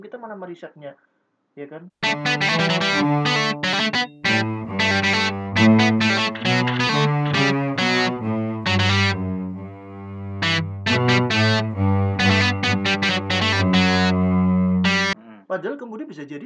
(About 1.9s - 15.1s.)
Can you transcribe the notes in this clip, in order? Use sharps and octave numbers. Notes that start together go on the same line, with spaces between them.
D3 A3
B3
G3
E3 A3
G3
F#3
G3
D3
B3
A3
F#3
G3
A3
B3
A2 G3
G2
A3
G3
G3
A3
A2 A3
B3
A2 A3
G3
A3
B2 F#3
B3
D3 A3
C#3 G3
B2 F#3
A2
G2 F#3
F#3
G3
F#2
G2
E3
B2 A3
G3
A2 A3
G2
G2 B3
A3
B3
G2 B3
G3
G3
F#3
F#3
A3
F#2 G3
F#3
G3